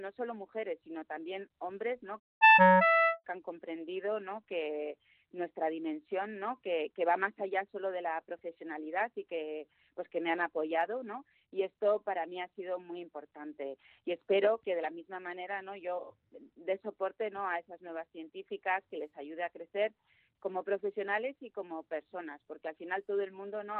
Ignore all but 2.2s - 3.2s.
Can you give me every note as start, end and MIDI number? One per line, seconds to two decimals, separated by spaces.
2.43 2.54 81
2.59 2.79 54
2.81 3.10 76